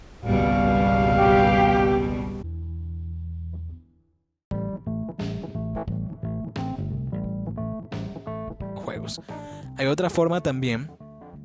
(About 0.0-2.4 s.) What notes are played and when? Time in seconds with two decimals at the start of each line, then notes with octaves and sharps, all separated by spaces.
0.25 G#1 C#2 B2 G3 F5
1.16 G4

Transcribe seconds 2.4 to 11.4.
Hay otra forma también,